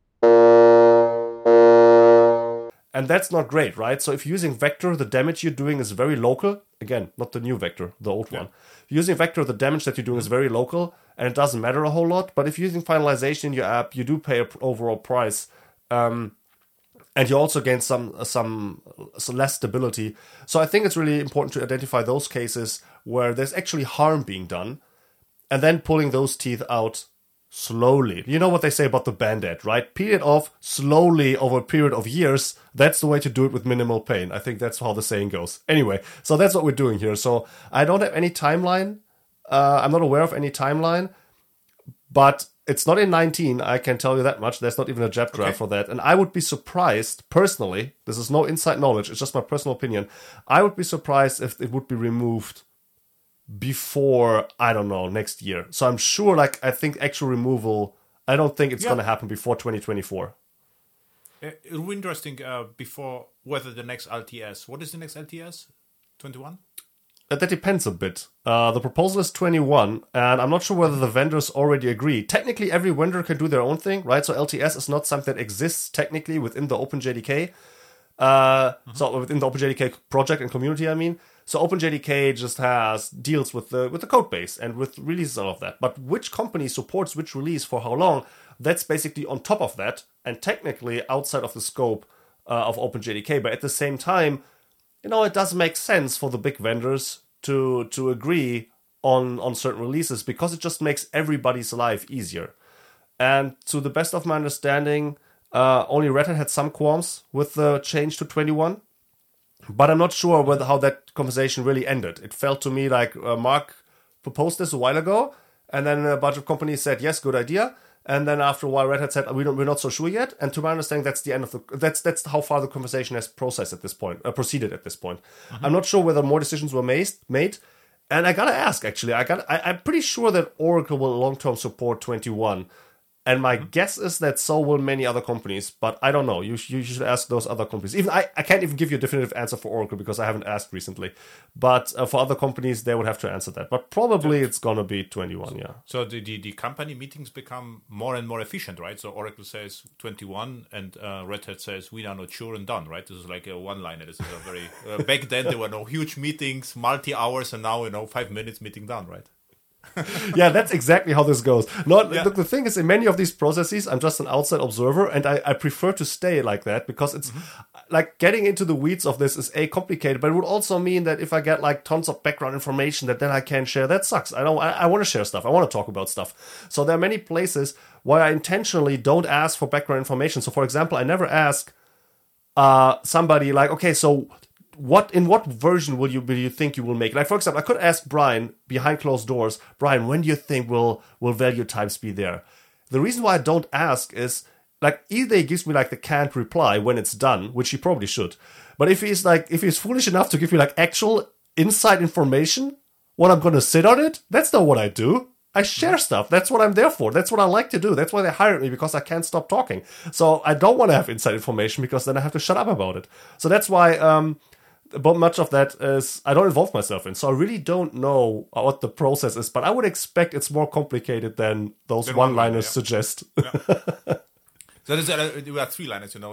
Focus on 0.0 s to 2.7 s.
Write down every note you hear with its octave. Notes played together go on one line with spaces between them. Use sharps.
A#2
A#2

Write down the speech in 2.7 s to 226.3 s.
And that's not great, right? So if you're using Vector, the damage you're doing is very local. Again, not the new Vector, the old one. If you're using Vector, the damage that you're doing is very local, and it doesn't matter a whole lot. But if you're using finalization in your app, you do pay an overall price, um, and you also gain some some, some less stability. So I think it's really important to identify those cases where there's actually harm being done, and then pulling those teeth out slowly. You know what they say about the band-aid, right? Peel it off slowly over a period of years. That's the way to do it with minimal pain. I think that's how the saying goes. Anyway, so that's what we're doing here. So I don't have any timeline. Uh, I'm not aware of any timeline, but it's not in 19. I can tell you that much. There's not even a JEP draft Okay. for that. And I would be surprised, personally, this is no inside knowledge, it's just my personal opinion. I would be surprised if it would be removed before I don't know next year. So I'm sure, like I think actual removal. I don't think it's Yeah. going to happen before 2024. Uh, It'll be interesting uh, before whether the next LTS. What is the next LTS? 21? Uh, That depends a bit. Uh, the proposal is 21, and I'm not sure whether the vendors already agree. Technically, every vendor can do their own thing, right? So LTS is not something that exists technically within the OpenJDK. Uh, So within the OpenJDK project and community, I mean. So OpenJDK just has deals with the with the code base and with releases all of that. But which company supports which release for how long? That's basically on top of that, and technically outside of the scope uh, of OpenJDK. But at the same time, you know, it does make sense for the big vendors to to agree on on certain releases because it just makes everybody's life easier. And to the best of my understanding, uh, only Red Hat had some qualms with the change to 21. But I'm not sure whether how that conversation really ended. It felt to me like uh, Mark proposed this a while ago, and then a bunch of companies said yes, good idea. And then after a while, Red Hat said we don't, we're not so sure yet. And to my understanding, that's the end of the that's that's how far the conversation has processed at this point, uh, proceeded at this point. I'm not sure whether more decisions were made. Made, and I gotta ask actually, I got I, I'm pretty sure that Oracle will long term support 21. And my guess is that so will many other companies, but I don't know. You, sh- you should ask those other companies. Even I, I can't even give you a definitive answer for Oracle because I haven't asked recently. But uh, for other companies, they would have to answer that. But probably it's gonna be 21. Yeah. So the, the, the company meetings become more and more efficient, right? So Oracle says 21 and uh, Red Hat says we are not sure and done, right? This is like a one liner. This is a very, uh, back then there were no huge meetings, multi hours, and now, you know, five minutes meeting done, right? yeah, that's exactly how this goes. No, Yeah. look, the thing is, in many of these processes, I'm just an outside observer, and I, I prefer to stay like that because it's like getting into the weeds of this is a complicated, but it would also mean that if I get like tons of background information that then I can't share, that sucks. I don't. I, I want to share stuff. I want to talk about stuff. So there are many places where I intentionally don't ask for background information. So, for example, I never ask uh, somebody like, okay, so what in what version will you will you think you will make? Like for example, I could ask Brian behind closed doors, Brian, when do you think will will value types be there? The reason why I don't ask is like either he gives me like the canned reply when it's done, which he probably should. But if he's like if he's foolish enough to give me like actual inside information, what I'm gonna sit on it, that's not what I do. I share stuff. That's what I'm there for. That's what I like to do. That's why they hired me because I can't stop talking. So I don't want to have inside information because then I have to shut up about it. So that's why um, but much of that is I don't involve myself in. So I really don't know what the process is, but I would expect it's more complicated than those Than one-liners one-liner, yeah. suggest. So there's, uh, we have three liners, you know.